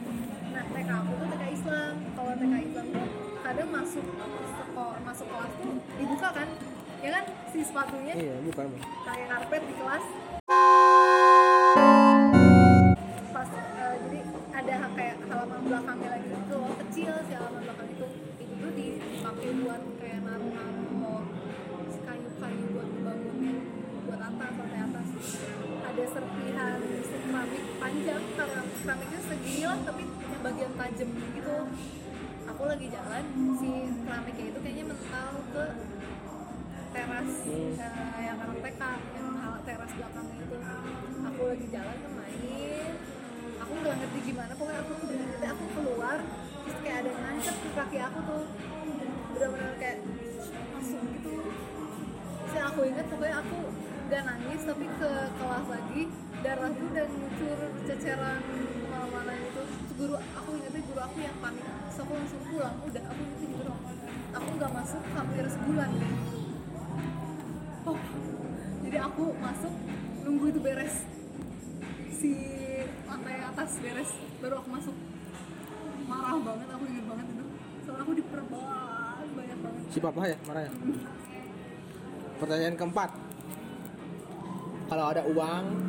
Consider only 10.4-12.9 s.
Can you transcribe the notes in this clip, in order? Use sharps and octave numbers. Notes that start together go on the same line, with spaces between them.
F#4 C5 G#5 C6
A3 C#4 D5 A5 B5
F#2 A#2 F#3 B3 F#5 F6